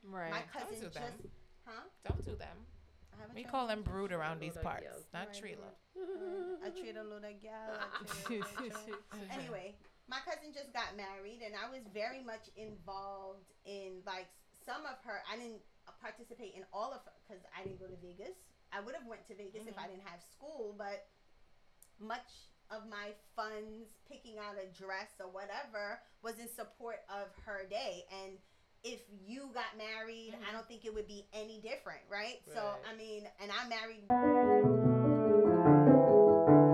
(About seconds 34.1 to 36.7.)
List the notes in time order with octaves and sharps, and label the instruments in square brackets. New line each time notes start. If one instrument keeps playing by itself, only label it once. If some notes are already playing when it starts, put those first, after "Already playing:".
Already playing: [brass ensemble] B3
[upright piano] D4
G#3
[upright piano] B2 [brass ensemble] A3
[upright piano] B2
D4
G#3
[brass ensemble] F3 [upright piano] E4
[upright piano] D3
[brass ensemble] E3 [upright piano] C4
[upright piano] G#3
E4
D3